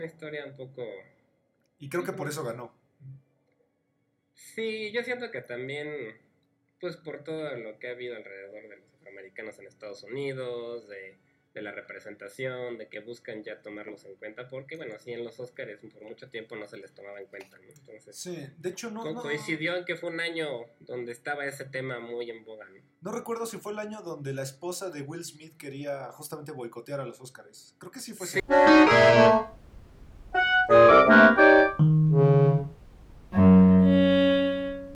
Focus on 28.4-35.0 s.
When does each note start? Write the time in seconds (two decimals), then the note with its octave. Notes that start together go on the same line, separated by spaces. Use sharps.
28.50 C#4 D4 F#4
28.67 D#4
28.87 G#4 A#4 D5 E5
29.14 A3 A#3
30.35 F#5
30.70 A#2 G#4
30.88 C2 A4 A#4 D6
31.07 C3 A3 A#3 D4 A#4 B4
31.37 D#4 G4 C#5 D5 G5 D6
31.79 D#3
32.10 C#3
33.33 F#2
33.84 C#4